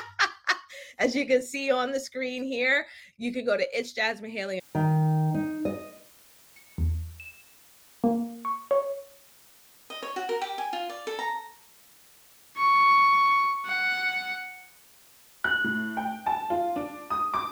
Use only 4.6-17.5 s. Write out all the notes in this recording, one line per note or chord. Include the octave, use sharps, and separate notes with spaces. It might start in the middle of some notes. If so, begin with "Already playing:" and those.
D#3
D#4
D#5
C#7
E2
E7
A#3
C#6
C#5
D#5
C#5
F#4
A#4
G4
G#5
F4
D5
A4
A#5
C#6
F#5
F#6
A2
G5
A5
F4
D4
D#6
D6